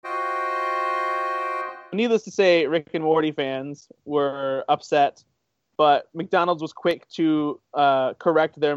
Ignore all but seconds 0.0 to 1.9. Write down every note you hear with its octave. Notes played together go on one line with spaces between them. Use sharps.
F4 F#4 C5 D#5 G5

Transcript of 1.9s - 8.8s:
needless to say, Rick and Morty fans were upset but McDonald's was quick to uh, correct their